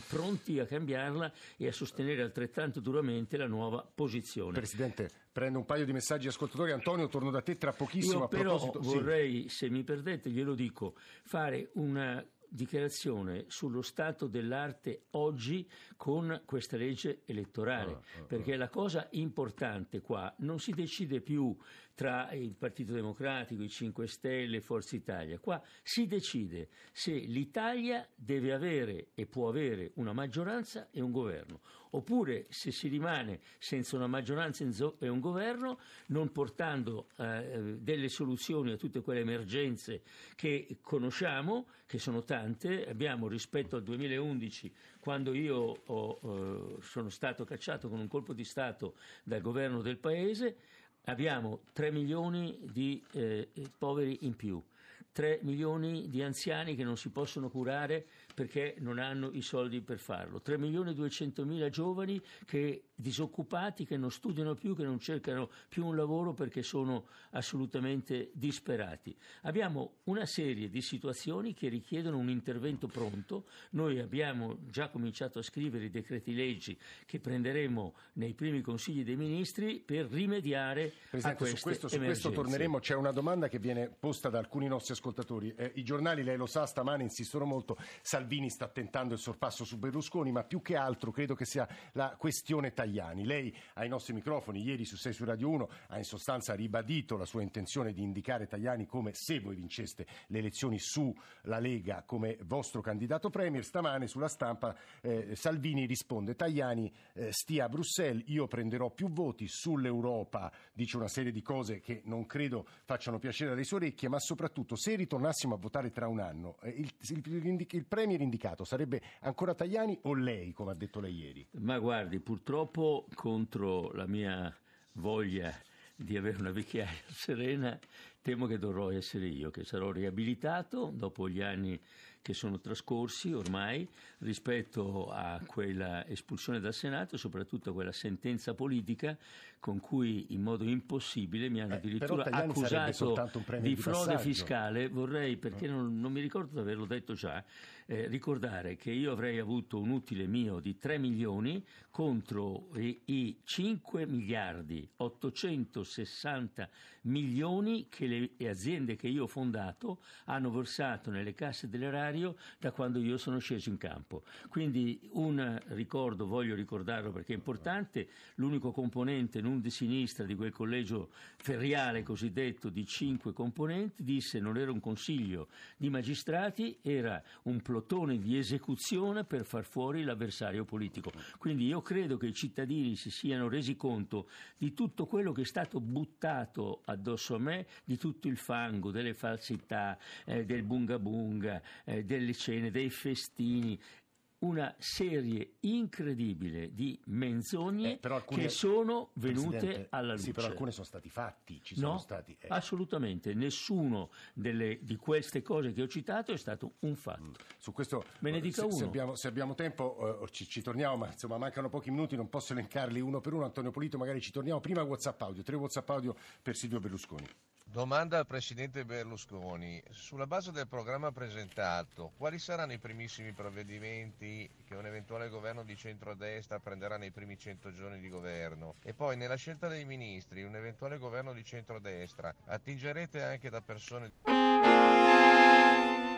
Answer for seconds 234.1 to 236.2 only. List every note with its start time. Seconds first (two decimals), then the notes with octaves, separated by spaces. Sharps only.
234.27 C4 G#4
234.63 A#3 C4 D4 F4
235.06 B3 G#5 A5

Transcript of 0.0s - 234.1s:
pronti a cambiarla e a sostenere altrettanto duramente la nuova posizione. Presidente, prendo un paio di messaggi ascoltatori. Antonio, torno da te tra pochissimo. Io però proposito... vorrei, sì. se mi perdete, glielo dico, fare una dichiarazione sullo stato dell'arte oggi con questa legge elettorale, ah, ah, perché la cosa importante qua non si decide più tra il Partito Democratico, i 5 Stelle, Forza Italia, qua si decide se l'Italia deve avere e può avere una maggioranza e un governo, oppure se si rimane senza una maggioranza e un governo, non portando eh, delle soluzioni a tutte quelle emergenze che conosciamo, che sono tante, importante, abbiamo rispetto al 2011, quando io ho, eh, sono stato cacciato con un colpo di Stato dal governo del Paese, abbiamo 3 milioni di eh, poveri in più. 3 milioni di anziani che non si possono curare perché non hanno i soldi per farlo, 3 milioni e 200 mila giovani che, disoccupati che non studiano più, che non cercano più un lavoro perché sono assolutamente disperati. Abbiamo una serie di situazioni che richiedono un intervento pronto, noi abbiamo già cominciato a scrivere i decreti leggi che prenderemo nei primi consigli dei ministri per rimediare Presidente, a queste su questo, su questo torneremo, c'è una domanda che viene posta da alcuni nostri ascoltatori. Eh, I giornali, lei lo sa, stamane insistono molto. Salvini sta tentando il sorpasso su Berlusconi, ma più che altro credo che sia la questione Tajani. Lei ai nostri microfoni, ieri su 6 su Radio 1, ha in sostanza ribadito la sua intenzione di indicare Tajani come se voi vinceste le elezioni sulla Lega come vostro candidato premier. Stamane sulla stampa eh, Salvini risponde Tajani eh, stia a Bruxelles, io prenderò più voti sull'Europa, dice una serie di cose che non credo facciano piacere alle sue orecchie, ma soprattutto se ritornassimo a votare tra un anno, eh, il, il, il premier indicato sarebbe ancora Tajani o lei, come ha detto lei ieri? Ma guardi, purtroppo contro la mia voglia di avere una vecchiaia serena, temo che dovrò essere io, che sarò riabilitato dopo gli anni che sono trascorsi ormai rispetto a quella espulsione dal Senato e soprattutto a quella sentenza politica con cui in modo impossibile mi hanno eh, addirittura accusato di, di frode fiscale. Vorrei, perché non, non, mi ricordo di averlo detto già, eh, ricordare che io avrei avuto un utile mio di 3 milioni contro i, i 5 miliardi 860 milioni che le aziende che io ho fondato hanno versato nelle casse dell'erario da quando io sono sceso in campo. Quindi un ricordo, voglio ricordarlo perché è importante, l'unico componente non di sinistra di quel collegio feriale cosiddetto di cinque componenti disse non era un consiglio di magistrati, era un plotone di esecuzione per far fuori l'avversario politico. Quindi io credo che i cittadini si siano resi conto di tutto quello che è stato buttato addosso a me, di tutto il fango, delle falsità, eh, del bunga bunga, eh, delle cene, dei festini, una serie incredibile di menzogne eh, alcune, che sono venute alla luce. Sì, però alcune sono stati fatti, ci sono no, stati. Eh. Assolutamente, nessuno delle, di queste cose che ho citato è stato un fatto. Mm. Su questo, Me ne dica se, uno. Se abbiamo, se abbiamo tempo uh, ci, ci, torniamo, ma insomma mancano pochi minuti, non posso elencarli uno per uno. Antonio Polito, magari ci torniamo. Prima WhatsApp audio, tre WhatsApp audio per Silvio Berlusconi. Domanda al Presidente Berlusconi. Sulla base del programma presentato, quali saranno i primissimi provvedimenti che un eventuale governo di centrodestra prenderà nei primi 100 giorni di governo? E poi, nella scelta dei ministri, un eventuale governo di centrodestra, attingerete anche da persone